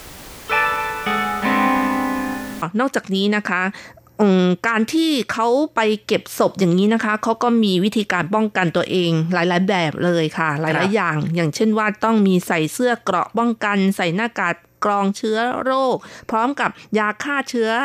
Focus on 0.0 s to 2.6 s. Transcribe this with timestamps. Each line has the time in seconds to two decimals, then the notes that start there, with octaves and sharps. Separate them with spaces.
0.50 A4 B4 D5 G#5 A5
1.06 G#3 G#4 A4 F#5
1.42 G3 G#3 B3 C4 D4